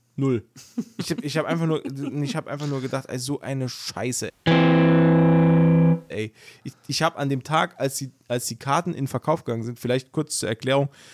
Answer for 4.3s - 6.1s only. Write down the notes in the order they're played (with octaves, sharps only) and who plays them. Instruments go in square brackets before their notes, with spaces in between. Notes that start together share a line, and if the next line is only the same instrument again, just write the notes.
[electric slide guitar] E3 C4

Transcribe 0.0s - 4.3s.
Null. Ich habe ich hab einfach, nur- ich hab einfach nur gedacht, ey, so eine Scheiße,